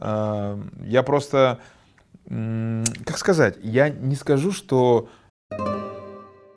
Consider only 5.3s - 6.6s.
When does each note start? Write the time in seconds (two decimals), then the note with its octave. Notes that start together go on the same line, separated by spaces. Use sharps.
5.51 D#5
5.59 C5
5.66 D5
5.73 G4